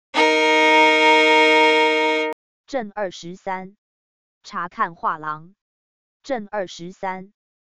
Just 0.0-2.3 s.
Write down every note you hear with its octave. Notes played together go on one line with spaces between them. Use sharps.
D#4 A#4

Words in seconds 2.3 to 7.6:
正二十三，查看画廊。正二十三，